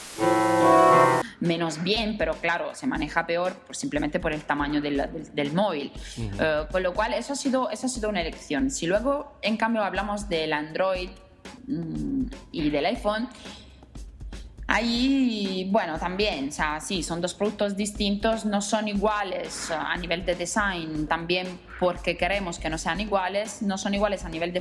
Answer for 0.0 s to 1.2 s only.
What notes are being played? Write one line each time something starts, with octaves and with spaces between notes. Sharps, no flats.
A2 F3 E4 A4
D4 E4 F#4 A#4 B4
C3 E3 C4 D#4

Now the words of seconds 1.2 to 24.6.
menos bien, pero claro, se maneja peor simplemente por el tamaño del, del, móvil. con lo cual, eso ha, sido, eso ha sido una elección. Si luego, en cambio, hablamos del Android mm, y del iPhone, Ahí, bueno, también, o sea, sí, son dos productos distintos, no son iguales a nivel de design, también porque queremos que no sean iguales, no son iguales a nivel de